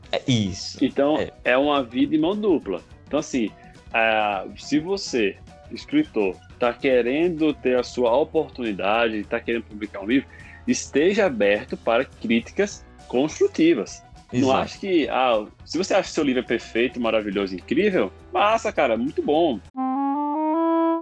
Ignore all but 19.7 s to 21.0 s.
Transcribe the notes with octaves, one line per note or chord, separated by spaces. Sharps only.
C4
C#4
D4
D#4
E4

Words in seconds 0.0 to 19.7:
É isso. Então é, é uma vida em mão dupla. Então, assim, uh, se você, escritor, está querendo ter a sua oportunidade, está querendo publicar um livro, esteja aberto para críticas construtivas. Exato. Não acho que. Ah, se você acha que seu livro é perfeito, maravilhoso, incrível, massa, cara, muito bom.